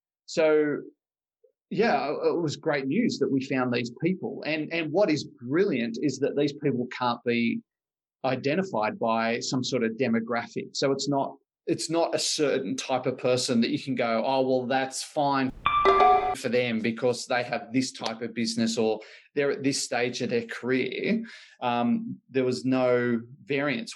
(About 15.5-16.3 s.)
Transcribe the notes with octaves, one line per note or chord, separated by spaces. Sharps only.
D6
G4 F5
G#4 F#5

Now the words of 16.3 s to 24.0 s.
for them because they have this type of business or they're at this stage of their career. Um, there was no variance.